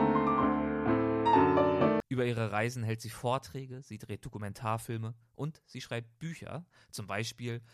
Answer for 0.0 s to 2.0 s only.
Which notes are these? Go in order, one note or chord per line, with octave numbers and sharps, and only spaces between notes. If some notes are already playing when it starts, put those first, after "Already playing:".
Already playing: D#2 D3 A3 C4 A#5
C6
D6
D2 D3 A3 C4 C6
A2 A3 C4
A#5
F#2 D3 F#3 A5
D5
D#3 A3 D5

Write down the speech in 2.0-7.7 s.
Über ihre Reisen hält sie Vorträge, sie dreht Dokumentarfilme und sie schreibt Bücher, zum Beispiel